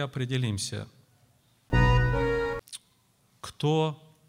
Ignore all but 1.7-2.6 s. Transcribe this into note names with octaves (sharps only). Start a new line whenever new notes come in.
F#1 B1 B3 B4 A#5
C#4 A#4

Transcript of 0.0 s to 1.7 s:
определимся,